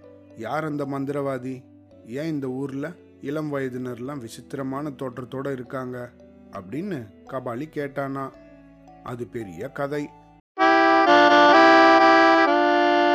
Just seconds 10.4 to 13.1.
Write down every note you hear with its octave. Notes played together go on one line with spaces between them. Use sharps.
E4 G4
D4 F4
D4 F4
F4
E4 G4
E4 G4
G4
D4 F4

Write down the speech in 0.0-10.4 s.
யார் அந்த மந்திரவாதி? ஏன் இந்த ஊரில் இளம் வயதினர்லாம் விசித்திரமான தோற்றத்தோடு இருக்காங்க? அப்படின்னு கபாலி கேட்டானா. அது பெரிய கதை.